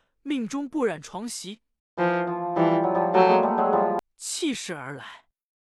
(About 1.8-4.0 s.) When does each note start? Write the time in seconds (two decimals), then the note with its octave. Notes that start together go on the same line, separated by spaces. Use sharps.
1.97 E3 F3
2.27 F3
2.56 E3 F3 G3
2.84 F#3
2.95 F3 G3
3.14 F#3 G3 A3
3.28 G#3 A#3
3.43 G3 A3
3.58 F#3 G#3
3.73 F3 G3